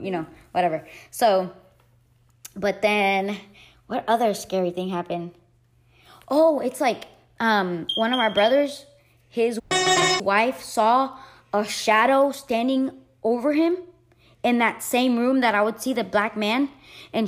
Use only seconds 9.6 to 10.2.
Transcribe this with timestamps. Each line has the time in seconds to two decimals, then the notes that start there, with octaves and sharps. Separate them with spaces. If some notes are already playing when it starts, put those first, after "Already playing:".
9.71 F#4
9.86 F#4
9.97 F4
10.02 F#4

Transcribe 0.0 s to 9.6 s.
you know, whatever. So, but then what other scary thing happened? Oh, it's like um one of our brothers, his